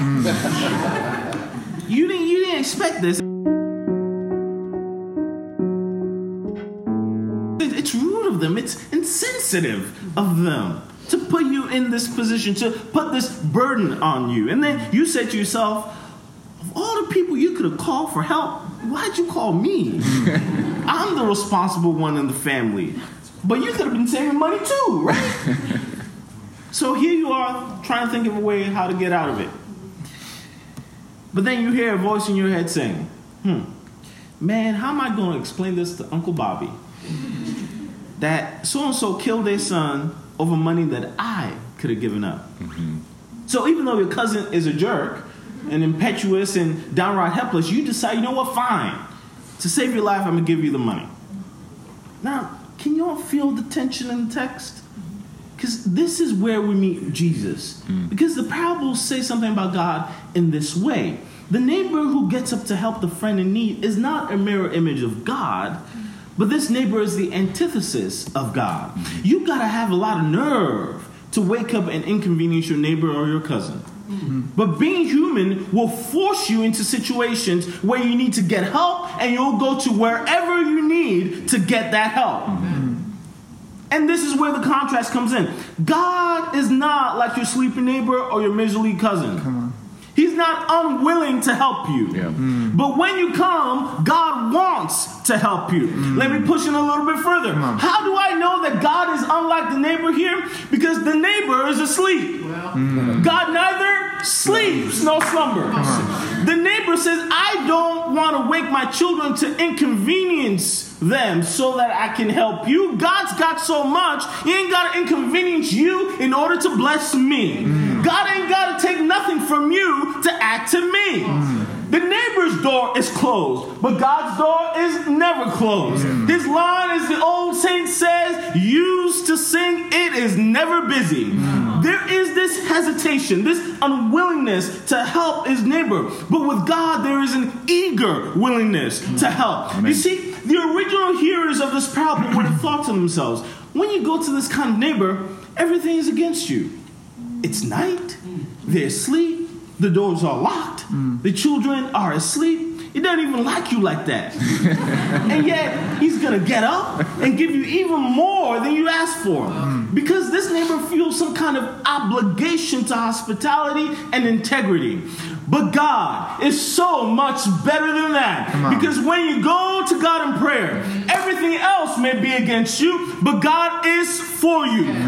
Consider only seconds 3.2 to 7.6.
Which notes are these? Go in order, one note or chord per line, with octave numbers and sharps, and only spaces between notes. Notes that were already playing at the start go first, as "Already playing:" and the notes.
Already playing: F#3
D#4
F#3
F#4
F#4
D#4
F#3
F#4
G#3
A2
G#3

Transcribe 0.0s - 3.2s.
Mm. you didn't you didn't expect this.